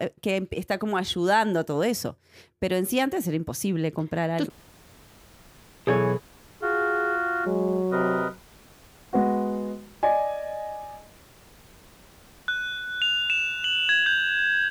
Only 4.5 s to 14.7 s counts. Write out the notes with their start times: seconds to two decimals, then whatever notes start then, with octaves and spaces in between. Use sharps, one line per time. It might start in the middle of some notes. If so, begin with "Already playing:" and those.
5.87 B1 B2 E3 G#4 A4 C#5
6.62 F4 F#4 G#4
7.46 F#3 G#3
7.92 C3 A#4 B4 D#5
9.13 G#3 B3 F#4
10.03 D5 D#5 G#5
12.48 F#6
13.02 F7
13.30 E7
13.64 F#7
13.89 G#6
14.06 G6